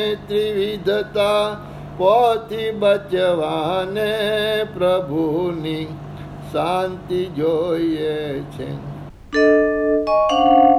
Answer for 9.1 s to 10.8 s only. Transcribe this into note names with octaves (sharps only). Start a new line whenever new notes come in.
D4 A4 D#5
D#5 G#5 C#6
C#4 D4 C5 F5 F#5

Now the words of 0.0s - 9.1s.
ત્રિવિધતા પોથી બચવાને પ્રભુની શાંતિ જોઈએ છે.